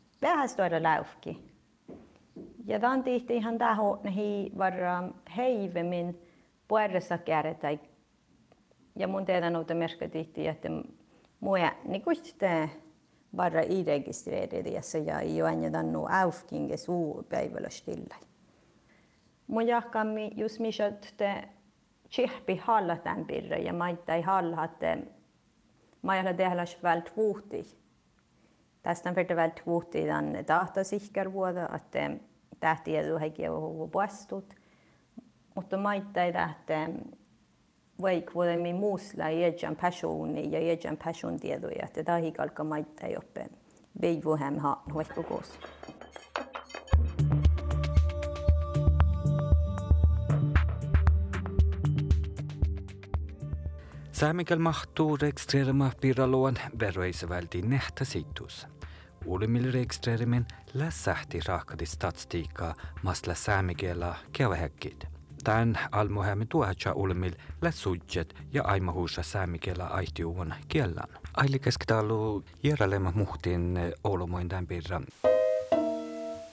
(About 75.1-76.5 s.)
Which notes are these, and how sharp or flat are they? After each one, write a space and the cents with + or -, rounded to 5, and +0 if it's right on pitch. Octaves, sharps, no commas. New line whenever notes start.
C5 -25 D#5 +0
A#3 +0 D#4 +0 E5 +10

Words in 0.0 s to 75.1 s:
vähän stora laufki. Ja dan tihti ihan täho hi varra heivemin puerressa kääretä. Ja mun teidän nouta merkka tihti, että mua niin kuin bara i-registrerade ja ei ole aina nu aufkinge suu päivällä Mujakami just mis, että tsihpi halla tämän pirre ja maita ei halla, että ma ei ole tehdä vält vuhti. Tästä on verta vält vuhti tämän tahta sihkär vuoda, että tähti edu heikiä huvu puestut. Mutta maita ei tähtä vaik vuoda mi muusla jäjän passiooni ja jäjän passion tiedoja, että tahikalka maita ei oppe. Veivu hän haan huekkukossa. Säämikäl mahtuu registrerama pirraluon veroisevältiin nähtä situs. Uulimmille registrerimin lässähti rahkati statistiikkaa masla säämikielä kevähäkkit. Tän almohämi tuohatsa ulmil lätsudjet ja aimahuussa säämikielä aihtiuvan kiellän. Aili keskitalu järjälema muhtiin olomoin tämän pirra.